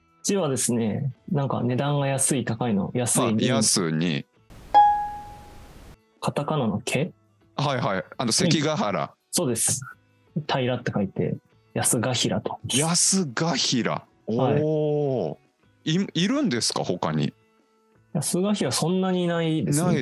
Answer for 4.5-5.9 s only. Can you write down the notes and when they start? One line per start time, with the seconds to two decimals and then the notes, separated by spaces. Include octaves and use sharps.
4.74 G#5